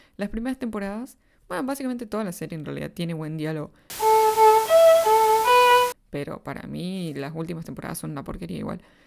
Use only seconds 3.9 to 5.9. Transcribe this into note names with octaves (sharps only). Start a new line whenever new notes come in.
A4
A4
E5
A4
B4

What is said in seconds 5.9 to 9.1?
pero para mí las últimas temporadas son una porquería igual.